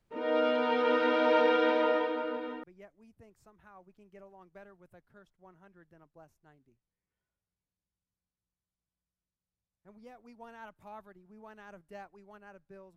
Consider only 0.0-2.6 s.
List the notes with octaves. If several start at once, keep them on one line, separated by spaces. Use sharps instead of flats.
B3 D#4 A#4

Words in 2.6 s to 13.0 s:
But yet we think somehow we can get along better with a cursed 100 than a blessed 90. And yet we want out of poverty. We want out of debt. We want out of bills.